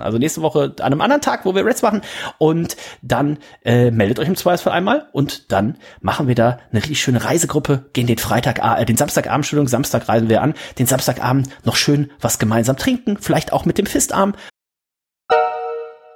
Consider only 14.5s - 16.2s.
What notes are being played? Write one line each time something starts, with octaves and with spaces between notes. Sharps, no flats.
A#4 D#5 F#5 E6